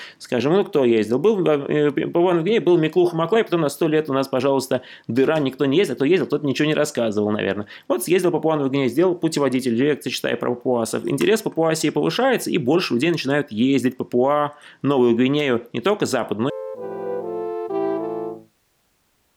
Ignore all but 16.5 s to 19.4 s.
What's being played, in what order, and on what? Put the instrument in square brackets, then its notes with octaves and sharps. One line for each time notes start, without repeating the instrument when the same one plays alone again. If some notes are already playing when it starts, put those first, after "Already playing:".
Already playing: [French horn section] A4 C5
A2 F3 G4 B4
F4 A4
A2 E3 E4 G4
F4 A4